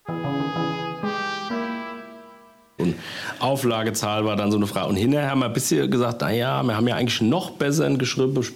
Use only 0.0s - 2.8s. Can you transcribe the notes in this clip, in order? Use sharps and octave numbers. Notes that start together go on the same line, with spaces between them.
E3 G#4
C#3
D#3
E3
G#3 G4
A#3 E4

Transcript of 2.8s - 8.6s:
und Auflagezahl war dann so eine Frage. Und hinterher haben wir ein bisschen gesagt, naja, wir haben ja eigentlich noch besser geschrieben,